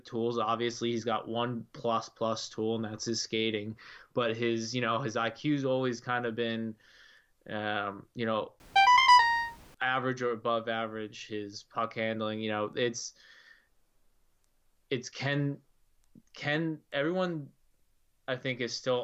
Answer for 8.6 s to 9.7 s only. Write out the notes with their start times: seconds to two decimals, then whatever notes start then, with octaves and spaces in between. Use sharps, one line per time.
8.76 G5
8.87 B5
8.98 C6
9.08 B5
9.19 A#5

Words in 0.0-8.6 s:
tools. Obviously, he's got one plus plus tool, and that's his skating. But his, you know, his IQ's always kind of been, um, you know,